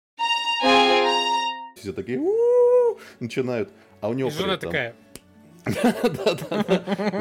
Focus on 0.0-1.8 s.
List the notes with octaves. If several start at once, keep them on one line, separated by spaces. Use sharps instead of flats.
A#5
C4 F4 G#4 G#5
A#5